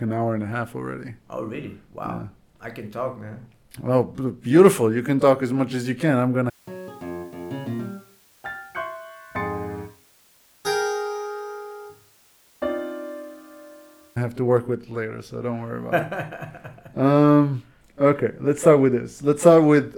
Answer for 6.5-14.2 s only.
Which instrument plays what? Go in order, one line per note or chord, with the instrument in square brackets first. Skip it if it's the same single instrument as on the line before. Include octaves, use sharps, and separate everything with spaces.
[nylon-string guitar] F#3
G#4
F2
F2
C#3
A#2
G3
[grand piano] G5 F6 A6
E5 C6 C#6 F#6 G6 C#7
F2 G#2 G#4 C6 A6 C#7
[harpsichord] G#4 A#4 G5
[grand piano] C4 D4 D#4 F4 D5